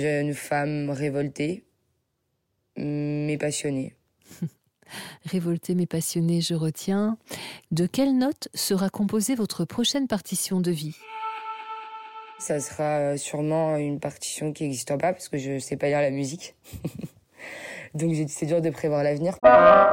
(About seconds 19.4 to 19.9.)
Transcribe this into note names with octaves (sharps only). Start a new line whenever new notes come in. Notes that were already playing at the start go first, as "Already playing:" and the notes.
B3 D#5
F3
G3